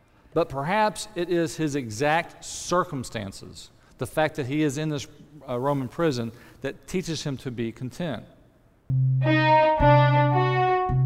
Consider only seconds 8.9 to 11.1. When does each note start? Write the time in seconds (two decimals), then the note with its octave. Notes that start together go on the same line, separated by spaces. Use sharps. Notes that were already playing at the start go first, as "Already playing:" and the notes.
Already playing: C3
9.25 D#4
9.80 C3 D4
10.34 F#4
10.89 C3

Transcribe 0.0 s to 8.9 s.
but perhaps it is his exact circumstances the fact that he is in this uh, Roman prison that teaches him to be content.